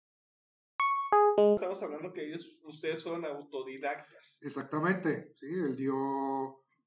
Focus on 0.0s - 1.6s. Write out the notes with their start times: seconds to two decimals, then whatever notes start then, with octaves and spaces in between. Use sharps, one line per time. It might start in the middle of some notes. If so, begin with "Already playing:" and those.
0.80 C#6
1.12 G#4
1.38 G#3